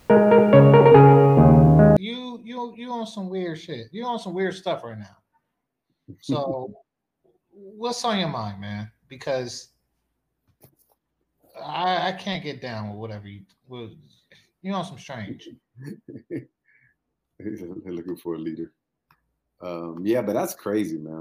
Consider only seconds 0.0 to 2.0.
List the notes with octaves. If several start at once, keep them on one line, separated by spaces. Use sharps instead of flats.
G#3 A#4
A#4
C#3 C#5
A#4
A#4
C#3 G#4
D#2
G#3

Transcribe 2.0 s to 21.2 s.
you you you on some weird shit. You on some weird stuff right now. So, what's on your mind, man? Because I, I can't get down with whatever you. With, you know, some strange. They're looking for a leader. Um, yeah, but that's crazy, man.